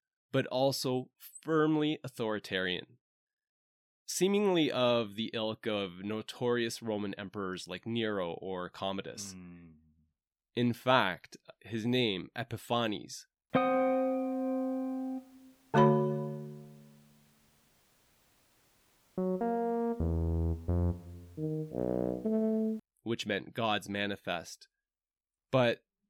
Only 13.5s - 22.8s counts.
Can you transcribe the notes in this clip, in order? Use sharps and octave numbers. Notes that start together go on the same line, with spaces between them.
C4 C5 F#5 D#6
D3 A3 F#4 C#5 B5
F#3
A#3
E2
F2
D#3
B1
A3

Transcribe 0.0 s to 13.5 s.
but also firmly authoritarian. Seemingly of the ilk of notorious Roman emperors like Nero or Commodus. Mm. In fact, his name, Epiphanes,